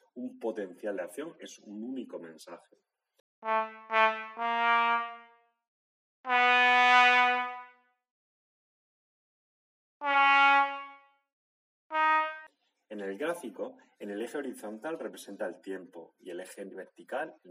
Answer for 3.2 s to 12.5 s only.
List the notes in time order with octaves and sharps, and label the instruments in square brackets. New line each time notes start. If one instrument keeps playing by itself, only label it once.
[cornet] A3
A3
A#3
B3
C#4
D#4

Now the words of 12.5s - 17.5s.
En el gráfico, en el eje horizontal representa el tiempo y el eje vertical el